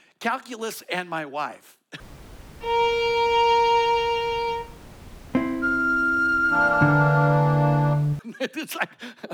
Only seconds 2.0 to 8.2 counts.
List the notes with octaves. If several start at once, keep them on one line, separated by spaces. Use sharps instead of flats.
A#4 A#5
C4 E4
F6
E3 A#3 D4
D3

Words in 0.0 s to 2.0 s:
calculus and my wife.